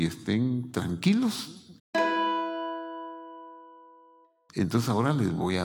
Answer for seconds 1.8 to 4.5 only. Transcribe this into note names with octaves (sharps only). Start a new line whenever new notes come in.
E4 B4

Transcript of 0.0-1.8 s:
estén tranquilos,